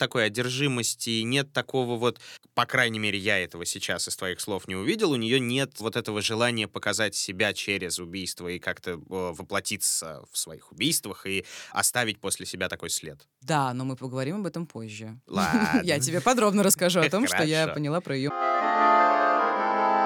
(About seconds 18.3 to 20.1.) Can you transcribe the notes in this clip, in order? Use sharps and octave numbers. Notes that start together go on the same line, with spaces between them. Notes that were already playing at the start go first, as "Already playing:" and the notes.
Already playing: C4 F4 G#4
E5
D5
A3 D4 F4 G#4 D#5
D5
C5
C#5
C5
G#3 C4 E4 A#4
A4
A4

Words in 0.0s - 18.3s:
такой одержимости, нет такого вот, по крайней мере, я этого сейчас из твоих слов не увидел, у нее нет вот этого желания показать себя через убийство и как-то э, воплотиться в своих убийствах и оставить после себя такой след. Да, но мы поговорим об этом позже. Ладно. Я тебе подробно расскажу о том, что я поняла про ее